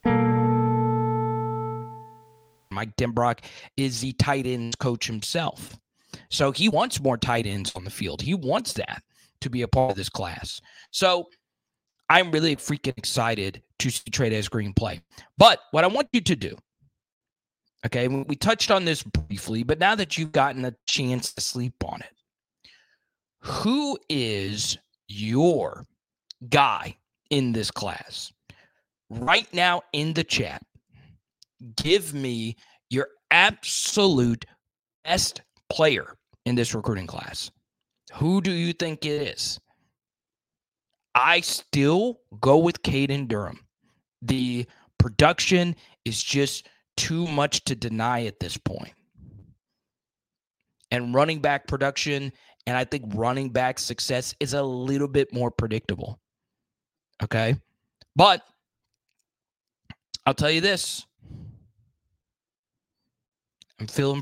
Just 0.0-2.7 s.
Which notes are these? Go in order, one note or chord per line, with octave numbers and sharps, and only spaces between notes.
B2 G3 A#3 A4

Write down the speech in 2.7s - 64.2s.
Mike Denbrock is the tight ends coach himself. So he wants more tight ends on the field. He wants that to be a part of this class. So I'm really freaking excited to see Trey'Dez Green play. But what I want you to do, okay, we touched on this briefly, but now that you've gotten a chance to sleep on it, who is your guy in this class? Right now in the chat, give me your absolute best player in this recruiting class. Who do you think it is? I still go with Caden Durham. The production is just too much to deny at this point. And running back production, and I think running back success is a little bit more predictable. Okay. But I'll tell you this I'm feeling